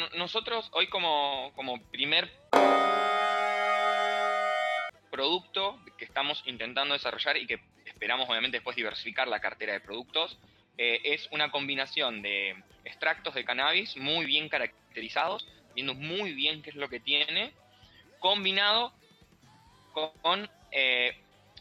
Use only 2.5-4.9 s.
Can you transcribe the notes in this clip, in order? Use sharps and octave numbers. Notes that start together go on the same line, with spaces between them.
C#3 G3 G#3 G#4 D#5 F5 F#5 D#6